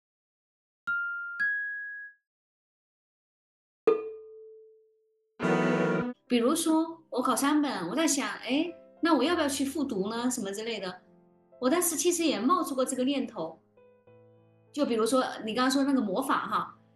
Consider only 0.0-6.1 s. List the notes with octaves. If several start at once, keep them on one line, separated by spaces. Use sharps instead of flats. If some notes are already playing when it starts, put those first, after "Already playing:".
F6
G#6
A4
D#3 E3 F#3 A3 B3 A#4